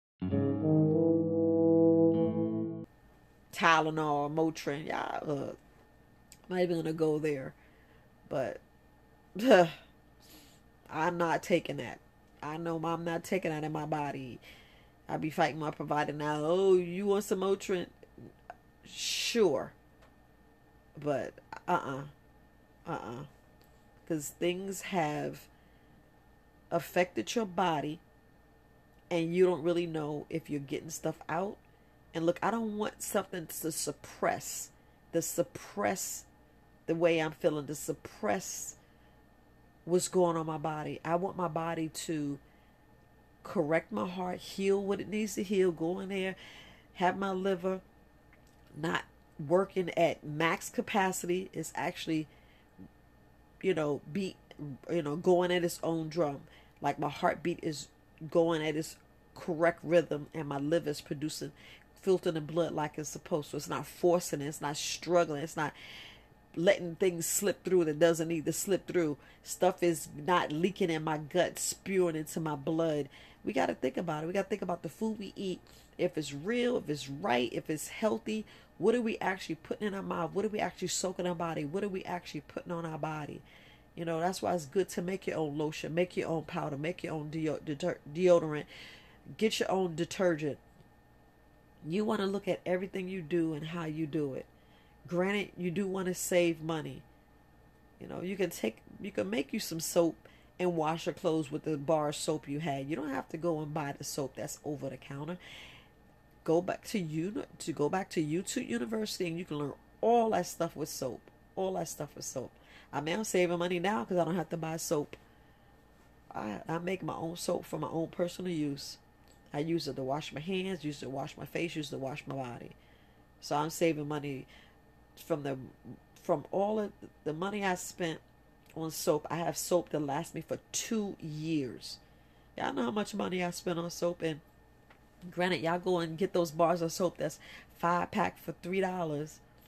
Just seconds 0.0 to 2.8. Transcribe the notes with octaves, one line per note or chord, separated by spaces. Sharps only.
F#2
G#2 C#3
D#3
E3
E3
A2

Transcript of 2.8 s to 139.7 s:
Tylenol, Motrin. Yeah, uh, not even gonna go there, but uh, I'm not taking that. I know I'm not taking that in my body. I be fighting my provider now. Oh, you want some Motrin? Sure. But uh uh-uh. uh. Uh-uh. Because things have affected your body and you don't really know if you're getting stuff out. And look, I don't want something to suppress, to suppress the way I'm feeling, to suppress what's going on my body. I want my body to correct my heart, heal what it needs to heal, go in there, have my liver not working at max capacity. It's actually you know be you know going at its own drum. Like my heartbeat is going at its correct rhythm and my liver is producing filtering the blood like it's supposed to. It's not forcing it. It's not struggling. It's not letting things slip through that doesn't need to slip through stuff is not leaking in my gut spewing into my blood we got to think about it we got to think about the food we eat if it's real if it's right if it's healthy what are we actually putting in our mouth? What are we actually soaking our body? What are we actually putting on our body? You know, that's why it's good to make your own lotion, make your own powder, make your own deodorant, get your own detergent. You want to look at everything you do and how you do it. Granted, you do want to save money. You know, you can take, you can make you some soap and wash your clothes with the bar soap you had. You don't have to go and buy the soap that's over the counter go back to you to go back to YouTube University and you can learn all that stuff with soap. All that stuff with soap. I mean, I'm saving money now because I don't have to buy soap. I, I make my own soap for my own personal use. I use it to wash my hands, use it to wash my face, use it to wash my body. So I'm saving money from the from all of the money I spent on soap. I have soap that lasts me for two years. Y'all know how much money I spent on soap and Granted, y'all go and get those bars of soap that's five pack for three dollars.